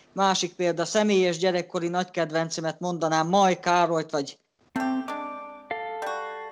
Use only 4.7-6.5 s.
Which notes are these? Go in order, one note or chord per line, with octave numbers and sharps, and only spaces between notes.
A3 C4 G4
G#3 D4 D6
A4 F5
G3 F#4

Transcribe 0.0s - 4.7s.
másik példa, személyes gyerekkori nagy kedvencemet mondanám, Maj Károlyt, vagy